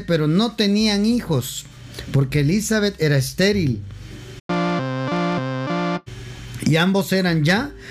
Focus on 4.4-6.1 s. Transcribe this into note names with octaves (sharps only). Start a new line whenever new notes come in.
F3 D4
C3
F3 D4
C3
F3 D4